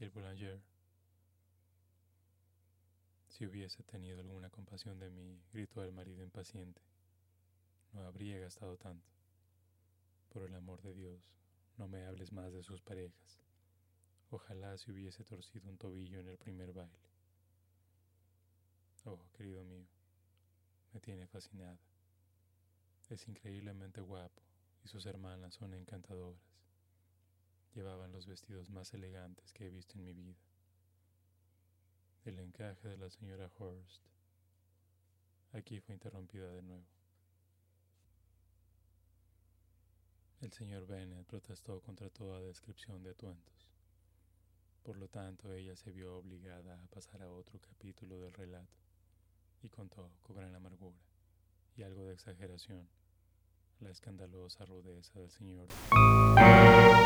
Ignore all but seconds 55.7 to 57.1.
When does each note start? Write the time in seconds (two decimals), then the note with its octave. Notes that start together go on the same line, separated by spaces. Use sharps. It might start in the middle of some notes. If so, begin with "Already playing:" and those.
55.92 A1 C#6 D#6
56.37 A#2 F#3 A#4 G5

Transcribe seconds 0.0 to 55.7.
el Boulanger. Si hubiese tenido alguna compasión de mí, gritó el marido impaciente no habría gastado tanto. Por el amor de Dios, no me hables más de sus parejas. Ojalá se hubiese torcido un tobillo en el primer baile. Oh, querido mío, me tiene fascinada. Es increíblemente guapo y sus hermanas son encantadoras. Llevaban los vestidos más elegantes que he visto en mi vida. El encaje de la señora Horst. Aquí fue interrumpida de nuevo. El señor Bennet protestó contra toda descripción de atuendos. Por lo tanto, ella se vio obligada a pasar a otro capítulo del relato y contó con gran amargura y algo de exageración la escandalosa rudeza del señor